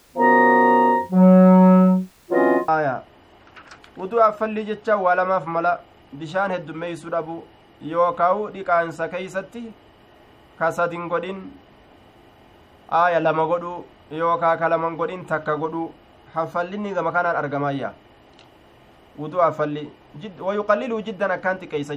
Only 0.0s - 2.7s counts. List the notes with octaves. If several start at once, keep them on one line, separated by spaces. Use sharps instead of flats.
F#2 F3 B3 F#4 A#5
F#3
E3 F#3 C4 C#4 F4 D#5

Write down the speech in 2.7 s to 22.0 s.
aya wudu'a haffallii jecha waa lamaaf mala. Bishaan heddummeeysuu dhabu. Yookaawu dhiqaansa keeysatti kasadin godhin. Aya lama godhu. Yookaa ka laman godhin takka godhu. Haffallinni gama kanaan argamayya wudu'a haffalli. Wayuqalliluu jiddan akkaan xiqqeeysa